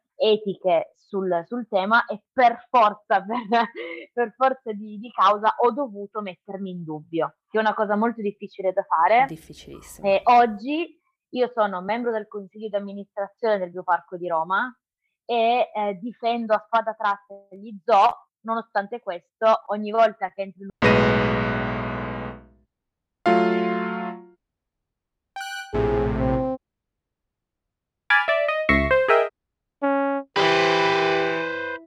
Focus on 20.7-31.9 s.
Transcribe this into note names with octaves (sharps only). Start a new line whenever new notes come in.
B1 A2 G#3 B4 A#6 D#7
F#3 A3 F4 F5
G5 F#6
A#1 A2 C3 G#4
C4
G#5 B5 D6 F6 G#6 A6
D5 E5
D#5
C#2 E5 C#6 A#6 C7
C5
G#4 A#4 D#5 E5 G5
C#4
E3 G4 B4 C5